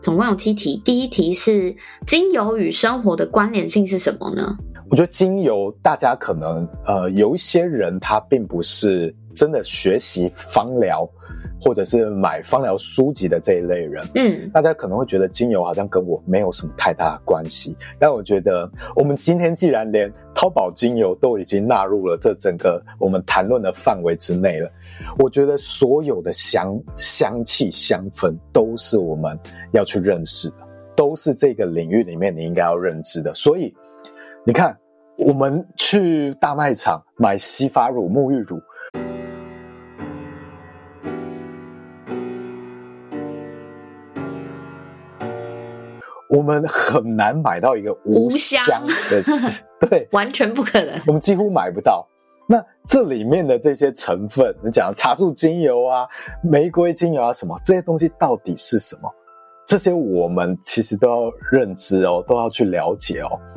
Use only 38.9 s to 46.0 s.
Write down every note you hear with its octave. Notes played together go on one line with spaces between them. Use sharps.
E2 B2 G3 B3 D4
F#1 E2 D3
G2 E3 G3 B3 F#4
B1 B2 G3 B3 F#4
G2 D3 A#3 D4 F#4
F#2 C#3 E3 G3 A#3
A#1 A#2 A#3 D4 F#4